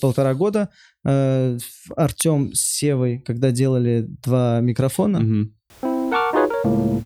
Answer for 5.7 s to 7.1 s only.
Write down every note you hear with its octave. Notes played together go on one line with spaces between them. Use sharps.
C4 E4
A#4 F#5 A5 C#6 D6 F6
D#4 F4 F#4 G#4 B4 C#5
A#4 C#5
C#2 A2 A#3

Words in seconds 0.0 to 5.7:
полтора года, э, Артем с Севой, когда делали два микрофона, Мгм.